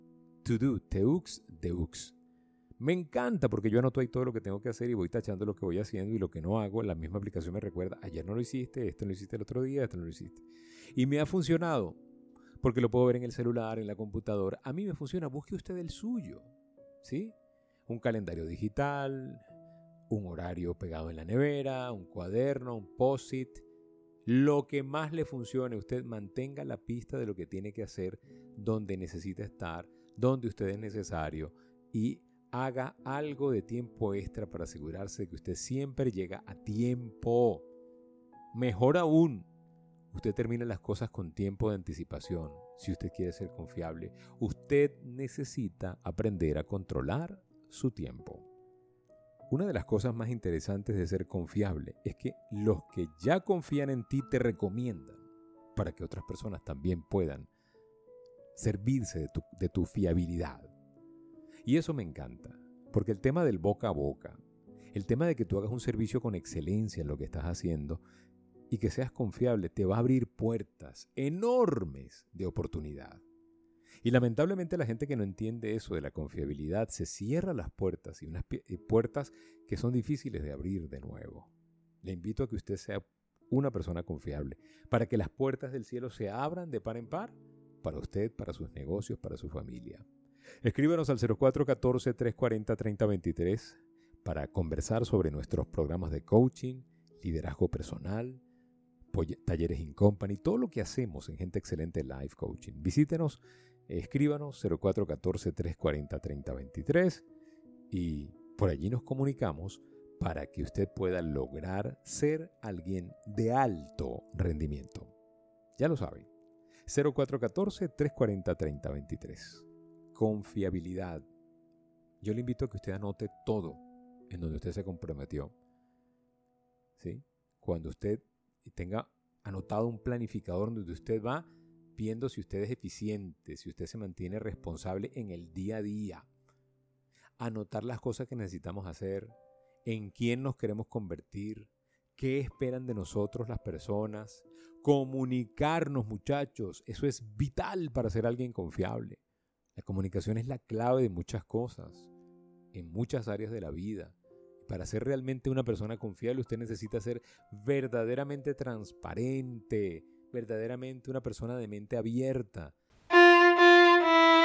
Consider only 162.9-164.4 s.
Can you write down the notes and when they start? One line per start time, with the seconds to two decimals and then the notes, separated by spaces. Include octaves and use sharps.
163.12 F4
163.57 F4
164.03 E4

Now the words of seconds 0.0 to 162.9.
To Do, Teux, Deux. Me encanta porque yo anoto ahí todo lo que tengo que hacer y voy tachando lo que voy haciendo y lo que no hago. La misma aplicación me recuerda, ayer no lo hiciste, esto no lo hiciste el otro día, esto no lo hiciste. Y me ha funcionado porque lo puedo ver en el celular, en la computadora. A mí me funciona, busque usted el suyo. ¿Sí? Un calendario digital, un horario pegado en la nevera, un cuaderno, un post-it. Lo que más le funcione, usted mantenga la pista de lo que tiene que hacer, donde necesita estar, donde usted es necesario y haga algo de tiempo extra para asegurarse de que usted siempre llega a tiempo. Mejor aún, usted termina las cosas con tiempo de anticipación. Si usted quiere ser confiable, usted necesita aprender a controlar su tiempo. Una de las cosas más interesantes de ser confiable es que los que ya confían en ti te recomiendan para que otras personas también puedan servirse de tu, de tu fiabilidad. Y eso me encanta, porque el tema del boca a boca, el tema de que tú hagas un servicio con excelencia en lo que estás haciendo y que seas confiable, te va a abrir puertas enormes de oportunidad. Y lamentablemente la gente que no entiende eso de la confiabilidad se cierra las puertas y unas puertas que son difíciles de abrir de nuevo. Le invito a que usted sea una persona confiable para que las puertas del cielo se abran de par en par para usted, para sus negocios, para su familia. Escríbanos al 0414-340-3023 para conversar sobre nuestros programas de coaching, liderazgo personal, talleres in company, todo lo que hacemos en Gente Excelente Life Coaching. Visítenos, escríbanos 0414-340-3023 y por allí nos comunicamos para que usted pueda lograr ser alguien de alto rendimiento. Ya lo saben, 0414-340-3023 confiabilidad. Yo le invito a que usted anote todo en donde usted se comprometió. ¿Sí? Cuando usted tenga anotado un planificador donde usted va viendo si usted es eficiente, si usted se mantiene responsable en el día a día. Anotar las cosas que necesitamos hacer, en quién nos queremos convertir, qué esperan de nosotros las personas. Comunicarnos, muchachos, eso es vital para ser alguien confiable. La comunicación es la clave de muchas cosas, en muchas áreas de la vida. Para ser realmente una persona confiable usted necesita ser verdaderamente transparente, verdaderamente una persona de mente abierta